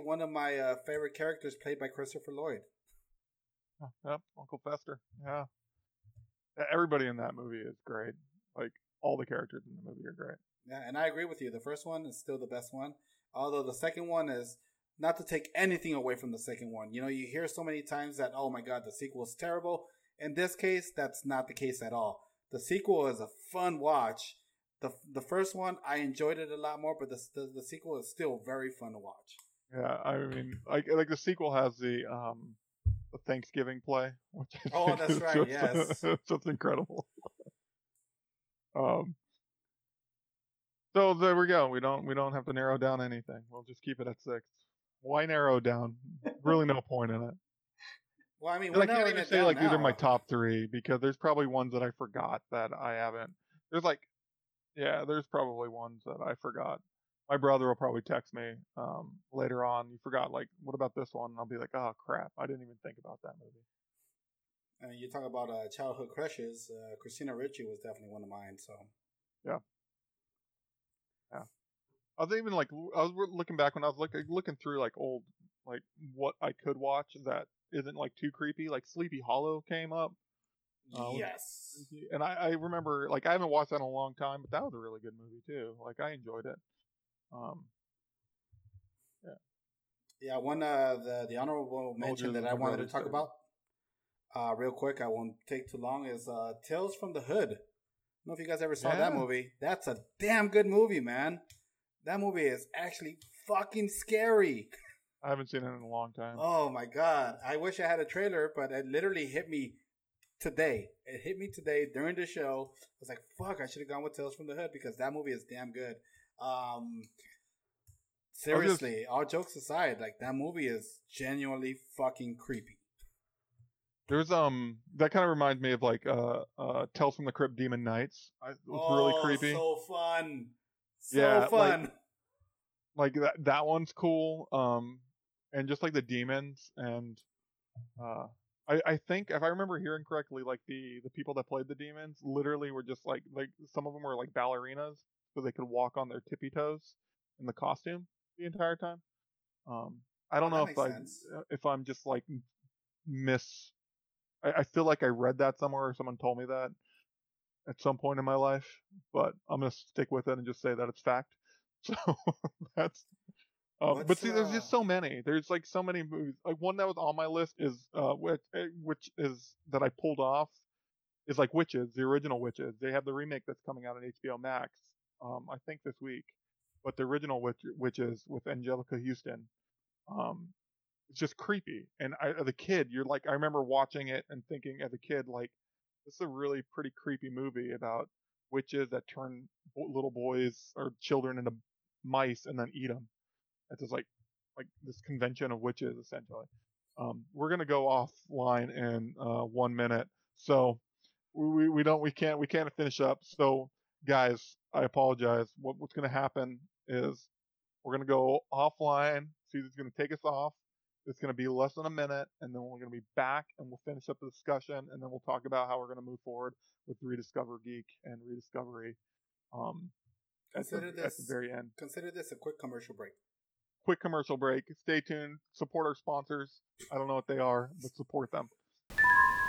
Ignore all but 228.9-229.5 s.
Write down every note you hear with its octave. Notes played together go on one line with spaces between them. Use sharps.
A6
B5
G#6
C6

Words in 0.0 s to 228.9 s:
one of my uh, favorite characters, played by Christopher Lloyd. Yep, Uncle Fester. Yeah, everybody in that movie is great. Like all the characters in the movie are great. Yeah, and I agree with you. The first one is still the best one, although the second one is not to take anything away from the second one. You know, you hear so many times that oh my god, the sequel is terrible. In this case, that's not the case at all. The sequel is a fun watch. the The first one, I enjoyed it a lot more, but the the, the sequel is still very fun to watch. Yeah, I mean, like like the sequel has the um the Thanksgiving play, which I Oh, that's right, just- yes. it's just incredible. um. So there we go. We don't we don't have to narrow down anything. We'll just keep it at six. Why narrow down? Really, no point in it. Well, I mean, I can't even say like these are my top three because there's probably ones that I forgot that I haven't. There's like, yeah, there's probably ones that I forgot. My brother will probably text me um, later on. You forgot like, what about this one? And I'll be like, oh crap, I didn't even think about that movie. Mean, you talk about uh, childhood crushes. Uh, Christina Ricci was definitely one of mine. So yeah, yeah. I was even like, I was looking back when I was looking looking through like old like what I could watch that isn't like too creepy. Like Sleepy Hollow came up, Oh, yes, and I, I remember like I haven't watched that in a long time, but that was a really good movie too. Like I enjoyed it. Um, yeah. Yeah. One uh, the the honorable mention that I wanted to talk about, uh, real quick. I won't take too long. Is uh, Tales from the Hood. I don't know if you guys ever saw that movie. That's a damn good movie, man. That movie is actually fucking scary. I haven't seen it in a long time. Oh my god! I wish I had a trailer, but it literally hit me today. It hit me today during the show. I was like, "Fuck! I should have gone with Tales from the Hood because that movie is damn good." Um, seriously, all jokes aside, like that movie is genuinely fucking creepy. There's um that kind of reminds me of like uh uh Tales from the Crypt Demon Knights. I, it was oh, really creepy. So fun. So Yeah, like- fun. like that that one's cool. Um, and just like the demons and uh. I, I think if I remember hearing correctly, like the, the people that played the demons literally were just like like some of them were like ballerinas so they could walk on their tippy toes in the costume the entire time. Um, I don't know if I sense. if I'm just like miss. I, I feel like I read that somewhere or someone told me that at some point in my life, but I'm gonna stick with it and just say that it's fact. So that's. Um, but see, there's uh, just so many. There's like so many movies. Like one that was on my list is uh, which, eh, which is that I pulled off is like Witches, the original Witches. They have the remake that's coming out on HBO Max. Um, I think this week, but the original Witch, Witches with Anjelica Huston. Um, it's just creepy. And I, as a kid, you're like, I remember watching it and thinking as a kid, like, this is a really pretty creepy movie about witches that turn little boys or children into mice and then eat them. It's just like, like this convention of witches essentially. Um, we're gonna go offline in uh, one minute, so we we don't we can't we can't finish up. So guys, I apologize. What what's gonna happen is we're gonna go offline. Susan's gonna take us off. It's gonna be less than a minute, and then we're gonna be back, and we'll finish up the discussion, and then we'll talk about how we're gonna move forward with Rediscover Geek and Rediscovery. Um, at the, Consider at the very end. Consider this a quick commercial break. Quick commercial break. Stay tuned. Support our sponsors. I don't know what they are, but support them.